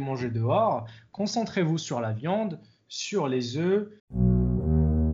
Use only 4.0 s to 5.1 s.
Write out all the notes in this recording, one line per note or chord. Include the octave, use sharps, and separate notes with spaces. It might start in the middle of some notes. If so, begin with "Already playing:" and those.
B1
D#2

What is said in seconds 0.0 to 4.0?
manger dehors, concentrez-vous sur la viande, sur les œufs,